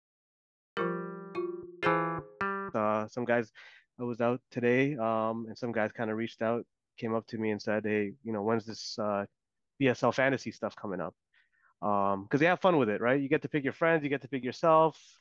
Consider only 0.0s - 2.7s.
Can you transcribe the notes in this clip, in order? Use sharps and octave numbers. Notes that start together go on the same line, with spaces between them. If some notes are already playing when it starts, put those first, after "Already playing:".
F3 G3 F4 A#4
F4 F#4
E3 F4 G#4 C5 A5
G3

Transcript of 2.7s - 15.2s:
Uh, some guys, I was out today, um, and some guys kind of reached out, came up to me and said, "Hey, you know, when's this uh, BSL fantasy stuff coming up?" Um, because they have fun with it, right? You get to pick your friends, you get to pick yourself,